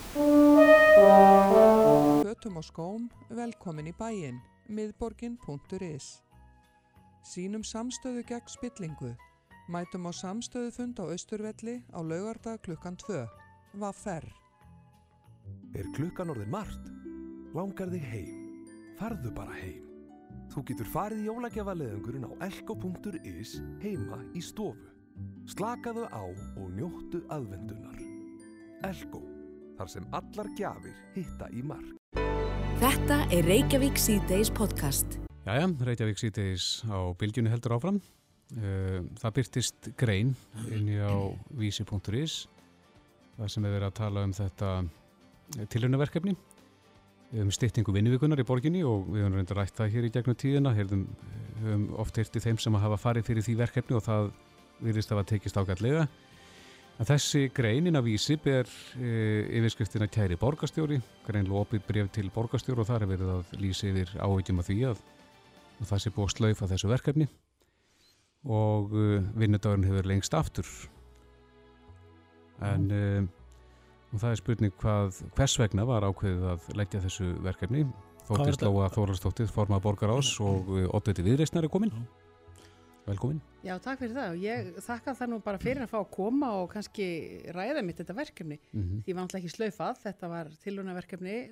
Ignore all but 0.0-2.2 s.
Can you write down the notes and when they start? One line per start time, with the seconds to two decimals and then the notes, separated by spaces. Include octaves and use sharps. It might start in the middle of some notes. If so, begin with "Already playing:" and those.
0.16 D4
0.56 D#5
0.97 G3
1.50 A3
1.84 D3